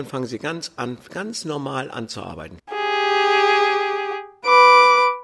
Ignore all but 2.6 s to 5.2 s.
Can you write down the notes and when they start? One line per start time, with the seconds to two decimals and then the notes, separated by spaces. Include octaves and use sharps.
2.74 G4 G#4
4.46 B4 D6